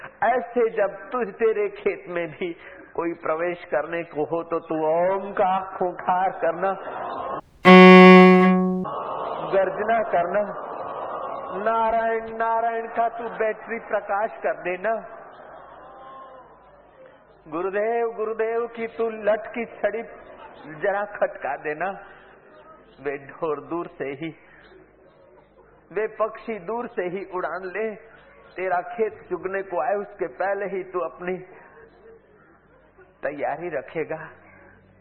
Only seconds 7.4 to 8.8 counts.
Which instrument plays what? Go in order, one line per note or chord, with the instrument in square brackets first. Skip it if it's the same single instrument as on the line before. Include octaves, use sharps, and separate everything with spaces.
[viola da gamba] F#3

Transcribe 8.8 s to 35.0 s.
गर्जना करना। नारायण नारायण का तू बैटरी प्रकाश कर देना। गुरुदेव गुरुदेव की तू लट की छड़ी जरा खटका देना। वे ढोर दूर से ही, वे पक्षी दूर से ही उड़ान ले। तेरा खेत चुगने को आए, उसके पहले ही तू अपनी तैयारी रखेगा।